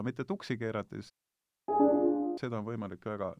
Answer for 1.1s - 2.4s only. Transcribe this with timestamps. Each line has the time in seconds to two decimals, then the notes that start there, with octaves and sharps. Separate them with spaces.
1.68 G#4
1.79 D4
1.91 F4